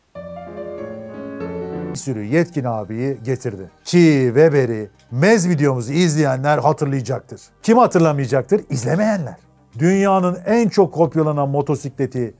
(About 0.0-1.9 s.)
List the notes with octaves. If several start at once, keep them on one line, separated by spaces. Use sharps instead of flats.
F2 D5
F5
F3 G#3
D5
A2 C#5
G#3 C#4
F2 A4
F#4
D3 F3 B3 D4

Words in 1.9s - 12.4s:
sürü yetkin abiyi getirdi. Ki Weber'i Mez videomuzu izleyenler hatırlayacaktır. Kim hatırlamayacaktır? İzlemeyenler. Dünyanın en çok kopyalanan motosikleti